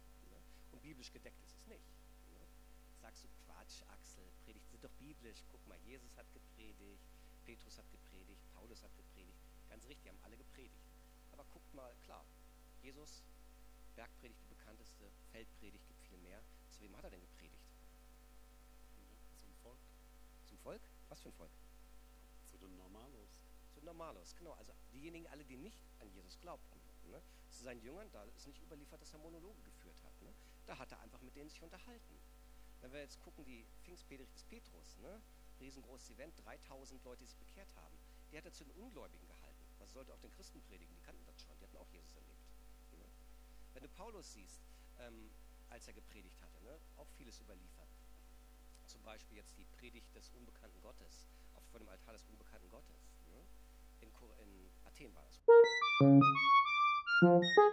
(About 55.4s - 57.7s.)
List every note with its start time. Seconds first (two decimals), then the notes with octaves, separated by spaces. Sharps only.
55.48 A#4
55.64 B6
55.82 D6
56.01 C#3
56.21 D#6
56.35 C#6
56.65 D6
57.06 F6
57.22 F3
57.42 A#6
57.57 G#4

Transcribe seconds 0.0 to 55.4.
Ne? Und biblisch gedeckt ist es nicht. Ne? Sagst du Quatsch, Axel, Predigten sind doch biblisch. Guck mal, Jesus hat gepredigt, Petrus hat gepredigt, Paulus hat gepredigt. Ganz richtig, haben alle gepredigt. Aber guckt mal, klar, Jesus, Bergpredigt die bekannteste, Feldpredigt gibt viel mehr. Zu wem hat er denn gepredigt? Zum Volk, Zum Volk? Was für ein Volk? zu den Normalos. Zu den Normalos, genau. Also diejenigen alle, die nicht an Jesus glaubten. Ne? Zu seinen Jüngern, da ist nicht überliefert, dass er Monologe geführt hat. Ne? Da hat er einfach mit denen sich unterhalten. Wenn wir jetzt gucken, die Pfingstpredigt des Petrus, ne? riesengroßes Event, 3000 Leute, die sich bekehrt haben, die hat er zu den Ungläubigen Was sollte auch den Christen predigen? Die kannten das schon, die hatten auch Jesus erlebt. Wenn du Paulus siehst, ähm, als er gepredigt hatte, ne? auch vieles überliefert. Zum Beispiel jetzt die Predigt des unbekannten Gottes, auf vor dem Altar des unbekannten Gottes. Ne? In, in Athen war das.